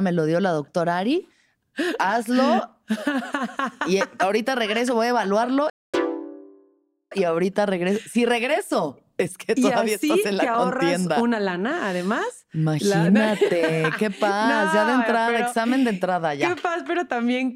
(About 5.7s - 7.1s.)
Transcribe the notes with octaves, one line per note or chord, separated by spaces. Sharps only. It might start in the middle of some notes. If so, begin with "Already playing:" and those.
D4 E4 F4 G4 B4 C#5